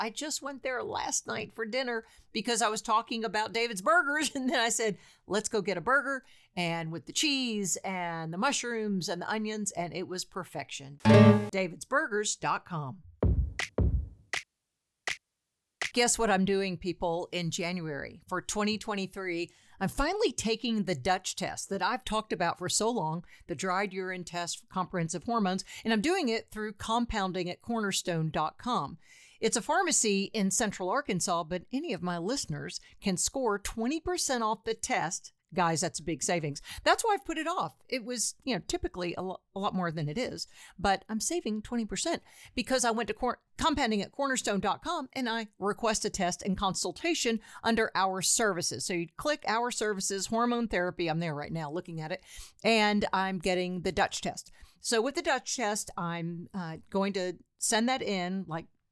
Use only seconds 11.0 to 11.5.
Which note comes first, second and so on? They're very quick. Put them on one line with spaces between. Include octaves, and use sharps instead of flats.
A2 D3 G#3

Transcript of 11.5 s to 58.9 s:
David'sBurgers.com. Guess what I'm doing, people, in January for 2023? I'm finally taking the Dutch test that I've talked about for so long, the dried urine test for comprehensive hormones, and I'm doing it through compounding at cornerstone.com. It's a pharmacy in central Arkansas, but any of my listeners can score 20% off the test guys, that's a big savings. That's why I've put it off. It was, you know, typically a, lo- a lot more than it is, but I'm saving 20% because I went to cor- compounding at cornerstone.com and I request a test and consultation under our services. So you click our services, hormone therapy. I'm there right now looking at it and I'm getting the Dutch test. So with the Dutch test, I'm uh, going to send that in like